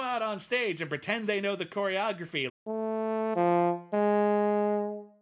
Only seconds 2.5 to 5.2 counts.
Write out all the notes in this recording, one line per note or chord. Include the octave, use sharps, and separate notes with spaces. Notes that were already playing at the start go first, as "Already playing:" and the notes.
A3
F3
G#3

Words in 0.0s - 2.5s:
out on stage and pretend they know the choreography,